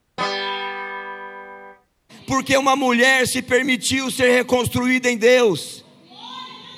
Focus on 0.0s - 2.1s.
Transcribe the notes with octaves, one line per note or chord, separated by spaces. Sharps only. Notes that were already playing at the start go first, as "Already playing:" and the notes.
G3 B3